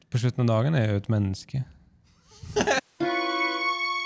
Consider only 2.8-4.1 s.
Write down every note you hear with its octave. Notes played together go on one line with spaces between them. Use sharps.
C#4 E4 F4 B4 C#6